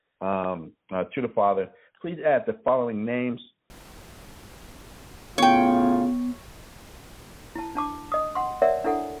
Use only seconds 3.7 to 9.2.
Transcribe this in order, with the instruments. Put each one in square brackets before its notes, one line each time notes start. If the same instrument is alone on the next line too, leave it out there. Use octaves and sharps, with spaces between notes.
[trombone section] A2 C#3 F4 [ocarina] B3 [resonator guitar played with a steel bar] C#5 G5
[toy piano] E4 A5
D4 A5 D6
D#5 D#6
F#5 C6
A#4 C#5 D5 E5 F#5 G#5
D4 E4 A4 F#5 G#5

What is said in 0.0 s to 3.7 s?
um, uh, to the Father, please add the following names